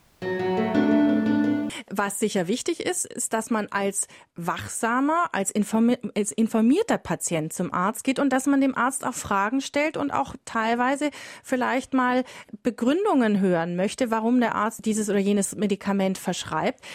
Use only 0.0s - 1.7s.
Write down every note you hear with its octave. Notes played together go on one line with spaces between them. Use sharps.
F#3
F#3
A3
D4
A3
D4
D4
D4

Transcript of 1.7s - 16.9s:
Was sicher wichtig ist, ist, dass man als wachsamer, als, informi als informierter Patient zum Arzt geht und dass man dem Arzt auch Fragen stellt und auch teilweise vielleicht mal Begründungen hören möchte, warum der Arzt dieses oder jenes Medikament verschreibt.